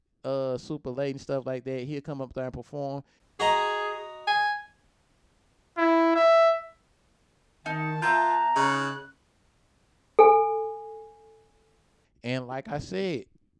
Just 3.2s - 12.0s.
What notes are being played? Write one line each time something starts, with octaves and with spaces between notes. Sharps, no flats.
F#4 G#4 D#5 A#5
G#5
E4
E5
D#3 D#4 A5
B3 F4 E5 A#5 G6
C#3 D#4 F#6
A4 G#5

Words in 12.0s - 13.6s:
And like i said